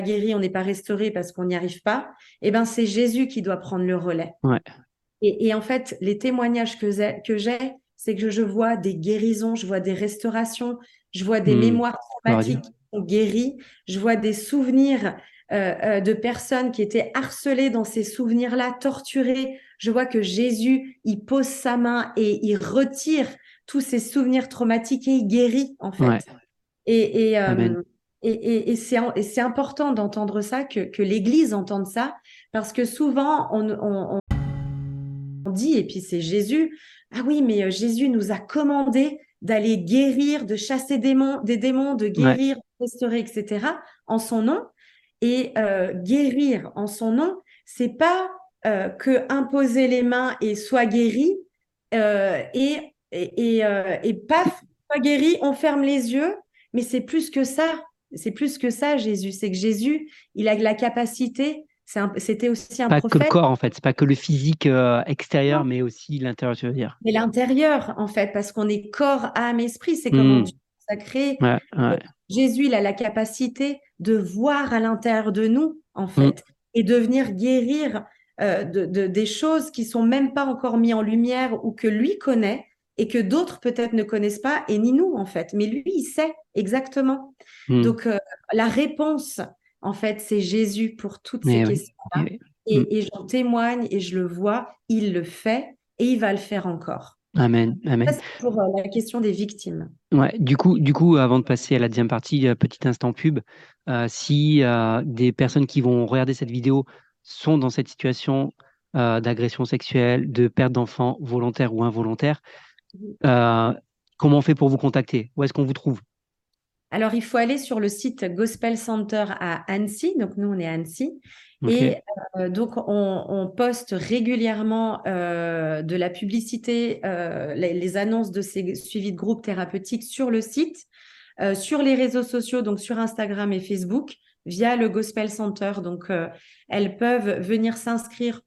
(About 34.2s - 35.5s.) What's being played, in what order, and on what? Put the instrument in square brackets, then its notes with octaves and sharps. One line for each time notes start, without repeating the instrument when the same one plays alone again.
[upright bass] C#3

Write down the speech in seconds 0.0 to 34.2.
guéri, on n'est pas restauré parce qu'on n'y arrive pas, eh ben, c'est Jésus qui doit prendre le relais. Et, en fait, les témoignages que j'ai, c'est que je vois des guérisons, je vois des restaurations, je vois des hmm. mémoires traumatiques qui sont guéries, je vois des souvenirs euh, euh, de personnes qui étaient harcelées dans ces souvenirs-là, torturées. Je vois que Jésus, il pose sa main et il retire tous ces souvenirs traumatiques et il guérit, en fait. Et, euh, et, c'est important d'entendre ça, que, que l'Église entende ça, parce que souvent on, on,